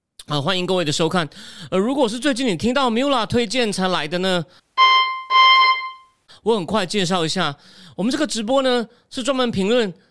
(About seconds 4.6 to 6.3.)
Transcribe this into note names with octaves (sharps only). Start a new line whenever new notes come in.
C6
C6